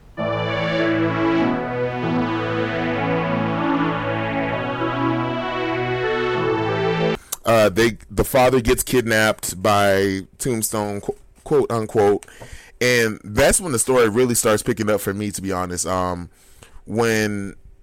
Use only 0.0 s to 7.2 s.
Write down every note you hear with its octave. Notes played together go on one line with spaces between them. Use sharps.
A2 E3 D5
C#5
A2 E3 E4
C#4
B2 B3
B3
A2 E3 B3
A2 E3
C#4
A2 E3 C#4
D4
A2 E3 C#4
C#4
B2
E4
B2
F#4
B2
A4
A2 E3 A4
G4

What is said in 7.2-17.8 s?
uh, they the father gets kidnapped by Tombstone, quote unquote, and that's when the story really starts picking up for me. To be honest, um, when